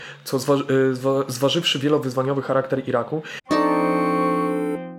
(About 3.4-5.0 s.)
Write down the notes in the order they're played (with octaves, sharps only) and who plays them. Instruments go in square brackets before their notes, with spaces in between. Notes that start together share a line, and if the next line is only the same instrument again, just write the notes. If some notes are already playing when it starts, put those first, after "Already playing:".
[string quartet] F3 C4 [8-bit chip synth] D4 A4 [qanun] D#4 D5 A5 [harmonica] C#6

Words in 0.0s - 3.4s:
co zwa, e, zwa, zważywszy wielowyzwaniowy charakter Iraku,